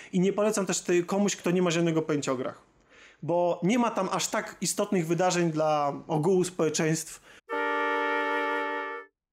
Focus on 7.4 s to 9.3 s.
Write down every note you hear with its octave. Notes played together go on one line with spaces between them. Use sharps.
D4 G4 A4 A#4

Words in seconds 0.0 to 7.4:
i nie polecam też tej, komuś, kto nie ma żadnego pojęcia o grach bo nie ma tam aż tak istotnych wydarzeń dla ogółu społeczeństw,